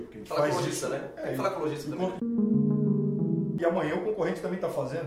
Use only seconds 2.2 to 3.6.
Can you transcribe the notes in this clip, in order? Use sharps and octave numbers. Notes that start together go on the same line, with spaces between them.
A#3
G#3
D3
G#3
G3
E3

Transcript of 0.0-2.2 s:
Porque a gente Fala faz com lojista, isso, né? É, falar com lojista e, também.